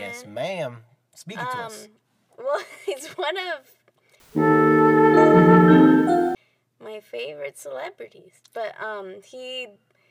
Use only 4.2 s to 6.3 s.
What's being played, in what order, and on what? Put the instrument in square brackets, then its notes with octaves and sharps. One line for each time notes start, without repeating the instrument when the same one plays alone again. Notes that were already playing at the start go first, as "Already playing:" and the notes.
[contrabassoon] D#2 [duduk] A4
[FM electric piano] F4 D#5
F3
C4 D#4 G6
F4 F5 F#5